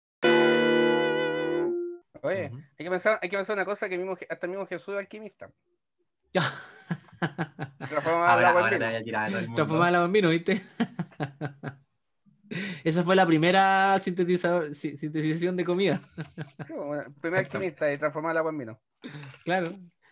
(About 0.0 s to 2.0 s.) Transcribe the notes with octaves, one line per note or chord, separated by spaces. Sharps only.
D#2 F4 B4